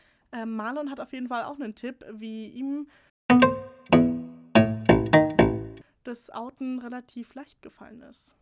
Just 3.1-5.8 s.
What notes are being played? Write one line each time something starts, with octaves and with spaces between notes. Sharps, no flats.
B3
C5
E2
A2
A1
D#3
A1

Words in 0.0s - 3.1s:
Ähm, Marlon hat auf jeden Fall auch einen Tipp, wie ihm